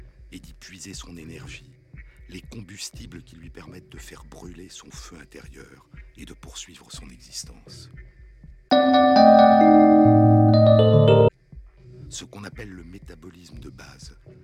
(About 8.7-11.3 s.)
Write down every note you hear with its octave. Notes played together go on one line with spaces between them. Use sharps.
C4 D5 F#5
D5 F#5
A3 D#5 G5
D5 F#5
D#4
A2
A3
D#5
D5
A4 C5
D3
G4 A#4